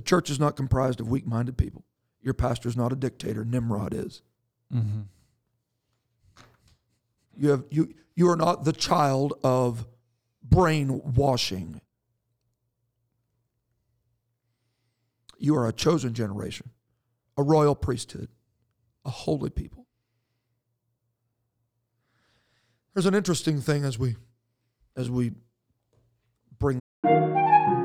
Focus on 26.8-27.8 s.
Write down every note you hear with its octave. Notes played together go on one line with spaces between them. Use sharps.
D#3 F#3 A#3 F5
G5
A5
G#5
C#3 F3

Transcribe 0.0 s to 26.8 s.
church is not comprised of weak-minded people. Your pastor is not a dictator. Nimrod is. Mm-hmm. You have you you are not the child of brainwashing. You are a chosen generation, a royal priesthood, a holy people. There's an interesting thing as we as we bring